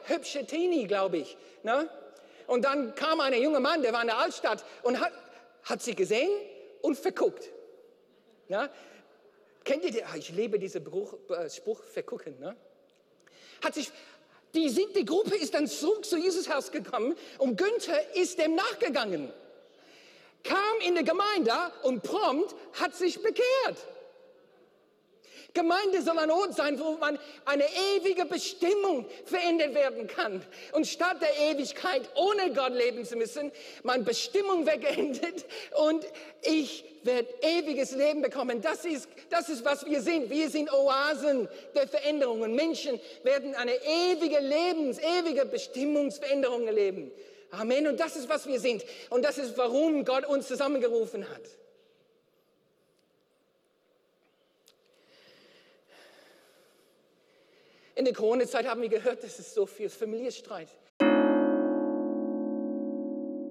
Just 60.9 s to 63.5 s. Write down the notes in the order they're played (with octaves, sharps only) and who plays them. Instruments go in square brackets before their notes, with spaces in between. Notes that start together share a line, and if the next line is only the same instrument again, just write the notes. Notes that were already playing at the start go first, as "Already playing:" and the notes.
[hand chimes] A3 C4 D4 D#4 F4 C#5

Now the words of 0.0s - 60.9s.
Hübsche Teenie, glaube ich. Na? Und dann kam ein junger Mann, der war in der Altstadt und hat, hat sie gesehen und verguckt. Na? Kennt ihr, die, ah, ich liebe diesen Spruch, äh, Spruch vergucken. Ne? Hat sich, die, die Gruppe ist dann zurück zu Jesus Haus gekommen und Günther ist dem nachgegangen. Kam in die Gemeinde und prompt hat sich bekehrt. Gemeinde soll ein Ort sein, wo man eine ewige Bestimmung verändert werden kann. Und statt der Ewigkeit ohne Gott leben zu müssen, meine Bestimmung wegeendet und ich werde ewiges Leben bekommen. Das ist, das ist, was wir sind. Wir sind Oasen der Veränderungen. Menschen werden eine ewige Lebens-, ewige Bestimmungsveränderung erleben. Amen. Und das ist, was wir sind. Und das ist, warum Gott uns zusammengerufen hat. In der Corona-Zeit haben wir gehört, dass es so viel Familienstreit